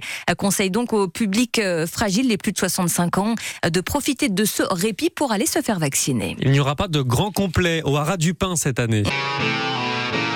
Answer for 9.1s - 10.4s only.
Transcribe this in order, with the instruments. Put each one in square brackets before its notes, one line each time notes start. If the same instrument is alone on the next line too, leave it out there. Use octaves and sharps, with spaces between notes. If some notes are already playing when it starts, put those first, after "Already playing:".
Already playing: [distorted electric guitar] C#3 [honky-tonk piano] E3 G3 A#3
[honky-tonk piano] A2 E3 A3 [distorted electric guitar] C3
[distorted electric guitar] B2
[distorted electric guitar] A#2 [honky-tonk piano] C#3 E3 A3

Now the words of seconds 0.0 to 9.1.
conseille donc au public fragile, les plus de 65 ans, de profiter de ce répit pour aller se faire vacciner. Il n'y aura pas de grand complet au Haras du Pin cette année.